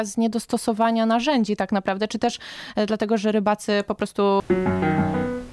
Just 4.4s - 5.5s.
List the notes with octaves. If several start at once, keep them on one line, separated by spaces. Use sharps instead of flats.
F#3
F#2
D#3
F#2
B3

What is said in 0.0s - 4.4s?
z niedostosowania narzędzi tak naprawdę, czy też e, dlatego, że rybacy po prostu